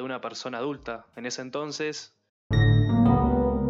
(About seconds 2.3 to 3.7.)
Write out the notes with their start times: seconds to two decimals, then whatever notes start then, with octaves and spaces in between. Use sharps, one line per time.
2.51 G1 A2 D3 A#6
2.89 F#3 A#3
3.05 C#2 B3 G4 A#4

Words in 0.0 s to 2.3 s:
de una persona adulta en ese entonces